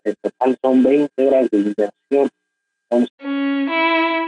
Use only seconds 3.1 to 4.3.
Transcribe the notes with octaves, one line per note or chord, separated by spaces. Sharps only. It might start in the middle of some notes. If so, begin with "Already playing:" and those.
C#4
E4